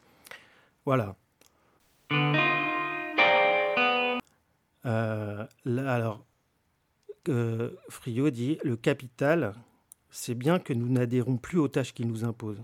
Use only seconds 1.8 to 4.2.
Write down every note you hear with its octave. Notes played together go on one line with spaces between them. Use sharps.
D3 B3
D#4 F4
G#4 C5 D5 F5 G5 A#5
B3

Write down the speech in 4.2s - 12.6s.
Euh, alors, euh, Friot dit le capital c'est bien que nous n'adhérons plus aux tâches qu'il nous impose.